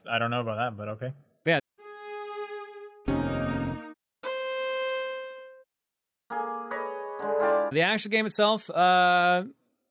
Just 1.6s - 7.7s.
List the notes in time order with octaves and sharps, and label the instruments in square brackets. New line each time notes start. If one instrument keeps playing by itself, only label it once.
[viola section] G#4
[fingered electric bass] F1 D#2 C3 [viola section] A#3 D#4 [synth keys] C#4
[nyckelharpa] C5
[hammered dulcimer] A#3 G#4
B4 C#5 D#5
D3 G#3
E4 F4 G4 D5